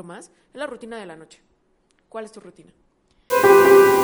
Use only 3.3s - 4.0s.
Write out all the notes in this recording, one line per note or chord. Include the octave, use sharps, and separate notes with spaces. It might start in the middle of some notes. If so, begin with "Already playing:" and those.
Already playing: B4 C5
G4
G4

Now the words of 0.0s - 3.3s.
más es la rutina de la noche. ¿Cuál es tu rutina?